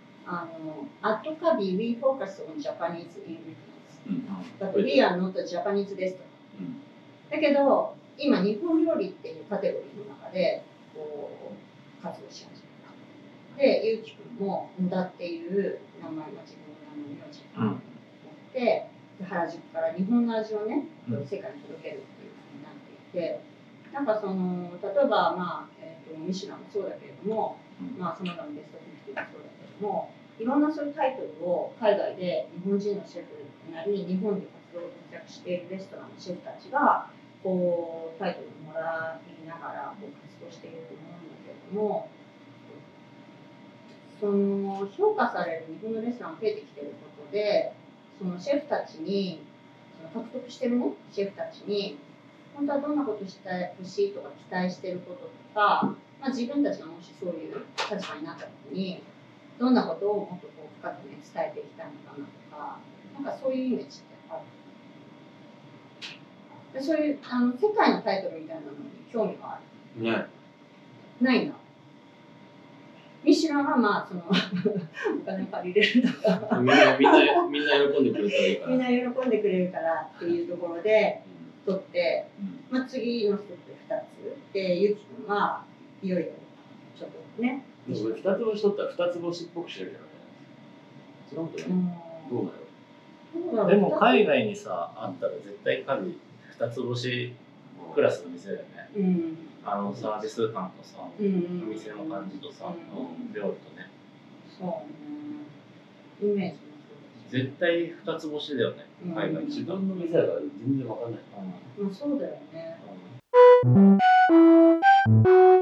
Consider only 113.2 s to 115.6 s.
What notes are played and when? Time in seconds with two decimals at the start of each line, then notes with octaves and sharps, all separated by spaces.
113.33 B4
113.63 B2
113.75 G3
113.99 F#5
114.29 E4
114.82 G5
115.06 A2
115.25 F#4